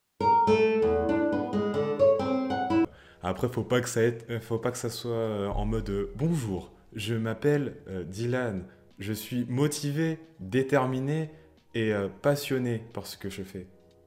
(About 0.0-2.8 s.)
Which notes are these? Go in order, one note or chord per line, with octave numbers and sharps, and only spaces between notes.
A#4
A3
E2
D4
B3
G#3
D3
C#5
C4
F#5
E4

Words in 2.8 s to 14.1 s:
après, faut pas que ça ait- faut pas que ça soit en mode bonjour. Je m'appelle Dylan. Je suis motivé, déterminé et euh, passionné par ce que je fais.